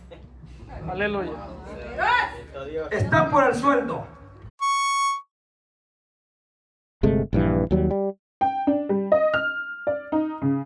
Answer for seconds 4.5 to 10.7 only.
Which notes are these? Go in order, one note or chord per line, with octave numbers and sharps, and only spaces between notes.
C#6
G1 C3 G#3 A3
A#1 G2 E3
D#2 F#3 G3
G3
G5
D4
G3
D#5
F6
D5
D#4
C#3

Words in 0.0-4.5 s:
Aleluya. Están por el sueldo.